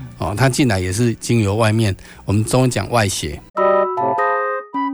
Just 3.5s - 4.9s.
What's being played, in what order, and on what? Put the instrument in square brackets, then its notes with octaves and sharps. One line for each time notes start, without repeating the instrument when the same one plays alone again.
[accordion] G3 D#5 [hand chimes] F#4 B5 E6
[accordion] A2 C3 [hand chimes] F5 A5 B5
[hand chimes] G#4 D#6 A#6 [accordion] C5
[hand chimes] C#4 [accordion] B5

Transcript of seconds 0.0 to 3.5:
哦，它进来也是经由外面，我们中文讲外邪。